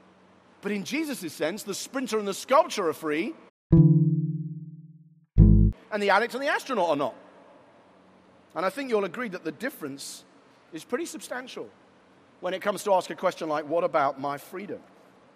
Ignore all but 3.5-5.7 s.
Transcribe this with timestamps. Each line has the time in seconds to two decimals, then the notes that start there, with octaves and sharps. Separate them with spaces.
3.72 D3 E3
5.38 G#1 E3 G#3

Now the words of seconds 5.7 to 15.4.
and the addict and the astronaut are not. And I think you'll agree that the difference is pretty substantial when it comes to ask a question like, What about my freedom?